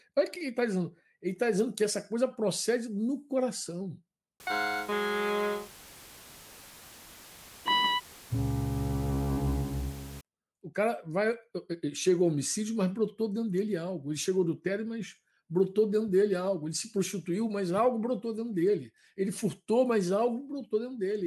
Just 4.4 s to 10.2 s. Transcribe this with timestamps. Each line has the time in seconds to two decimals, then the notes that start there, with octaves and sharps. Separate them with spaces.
4.48 G#2 F5 F#5
4.89 F#3 G#3
7.67 B5
8.32 C#2 A#2 C#4
9.36 C2 D4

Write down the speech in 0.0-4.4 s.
Olha o que ele está dizendo. Ele está dizendo que essa coisa procede no coração.